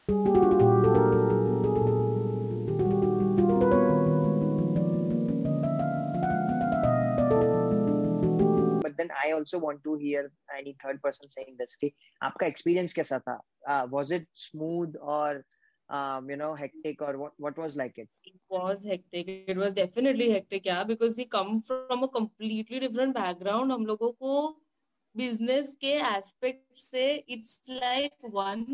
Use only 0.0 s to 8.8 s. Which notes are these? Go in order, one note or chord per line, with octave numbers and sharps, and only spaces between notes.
G3 G#4
A#3 G4
F#4
D4 F4
F#4
A#2 G4
F#3
A4
D4 A#4
F#3 A4
F#3 G#4
B3
B3 G#4
A4
A#2
G#4
A#2
G3
C4
F4
D#3 G4
F#4
G3
G4
D#4 F#4
G3
G3 F4
A#4
C4
B4
B3 C#5
D#3
D#3
G#3
D#4
F3
F3 D5
A#3
A#3
C#4
D3 D#5
F3 E5
B3 F5
D4
F3 F5
F#5
G#3 F5
B3 F#5
F5
D4 E5
B2 D#5
G#3
B3 D5
A4
E4
A4
F3
G#3
D4
E3
E3 F#4
A3 G4
C#4 F#4